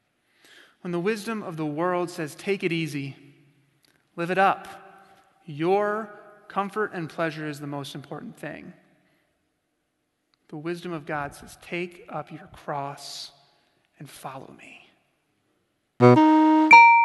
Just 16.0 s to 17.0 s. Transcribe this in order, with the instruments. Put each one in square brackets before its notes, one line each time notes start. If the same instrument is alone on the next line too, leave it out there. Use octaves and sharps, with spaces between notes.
[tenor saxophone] B2
D#4
[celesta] A#5 D7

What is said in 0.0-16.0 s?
When the wisdom of the world says, Take it easy, live it up, your comfort and pleasure is the most important thing. The wisdom of God says, Take up your cross and follow me.